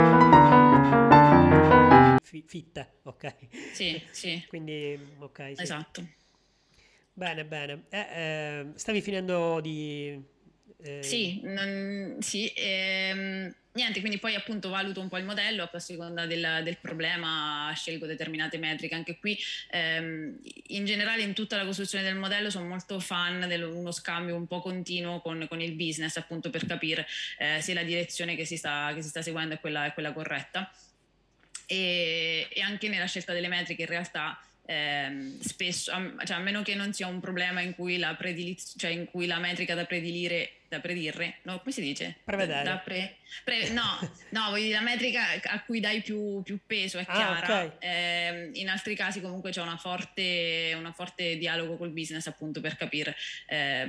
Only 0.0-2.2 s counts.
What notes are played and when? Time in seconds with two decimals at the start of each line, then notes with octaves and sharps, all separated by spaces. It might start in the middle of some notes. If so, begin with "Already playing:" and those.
Already playing: E3 A#3
0.13 B3
0.21 B5
0.33 D3 A#5
0.52 B3
0.72 C#3
0.92 A#3
1.11 D3 A5
1.31 F2
1.51 D#3
1.71 B3
1.91 C3 G#5